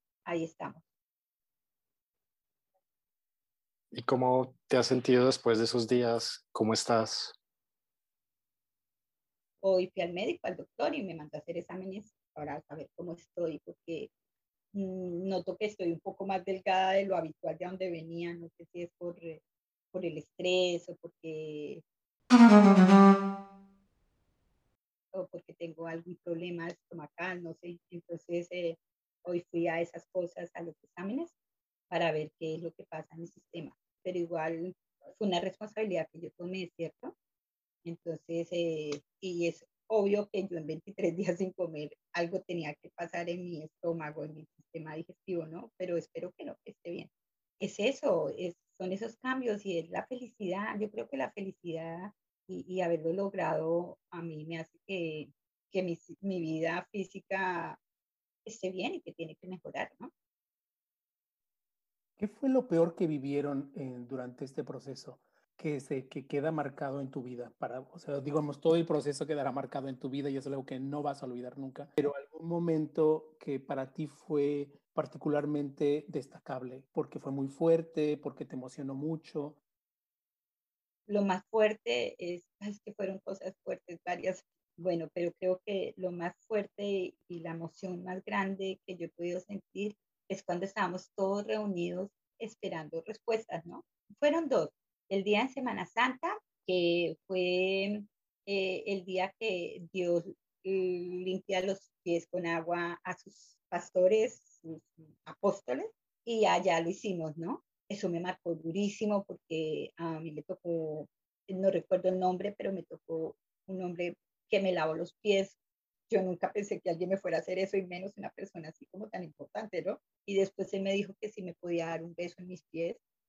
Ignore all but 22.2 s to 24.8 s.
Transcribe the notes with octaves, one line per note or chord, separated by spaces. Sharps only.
B3
A#3
G#3
G3
F#3
G3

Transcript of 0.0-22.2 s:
ahí estamos. ¿Y cómo te has sentido después de esos días? ¿Cómo estás? Hoy fui al médico, al doctor, y me mandó a hacer exámenes para saber cómo estoy, porque mm, noto que estoy un poco más delgada de lo habitual de donde venía. No sé si es por, por el estrés o porque,